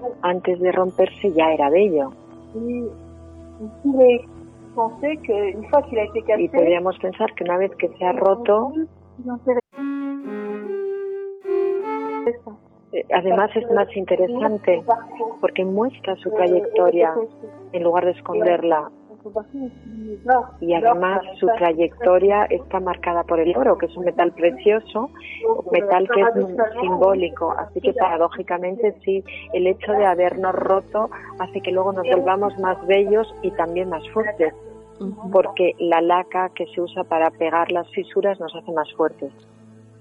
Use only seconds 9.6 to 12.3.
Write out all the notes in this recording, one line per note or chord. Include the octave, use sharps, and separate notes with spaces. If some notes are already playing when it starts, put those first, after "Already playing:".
C#4
G#3 C4
G4
F4 G4
C#4 A4